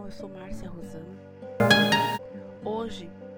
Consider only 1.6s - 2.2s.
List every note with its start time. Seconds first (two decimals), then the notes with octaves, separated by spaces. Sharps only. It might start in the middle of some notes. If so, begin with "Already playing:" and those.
Already playing: A#2 G#3 F4
1.70 G#5
1.92 A#5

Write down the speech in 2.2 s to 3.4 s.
Hoje